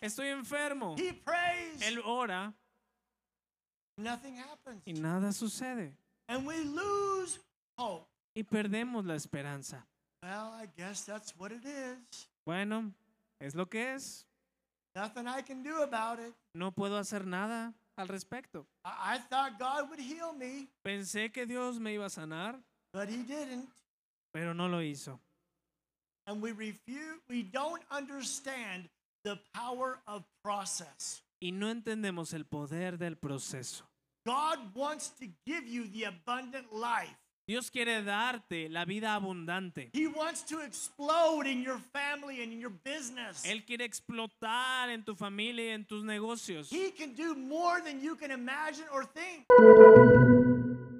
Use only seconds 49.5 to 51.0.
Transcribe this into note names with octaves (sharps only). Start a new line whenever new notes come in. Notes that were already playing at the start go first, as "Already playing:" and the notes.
Already playing: B4
A3
A3
B2
B2